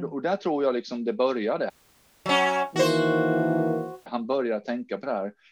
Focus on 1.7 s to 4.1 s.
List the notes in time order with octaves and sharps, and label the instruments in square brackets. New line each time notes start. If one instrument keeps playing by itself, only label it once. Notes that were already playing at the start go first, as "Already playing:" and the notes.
[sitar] F#3 C#4
[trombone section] D#3 E3 A#3 [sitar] F#4 C5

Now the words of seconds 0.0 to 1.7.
och där tror jag liksom det började.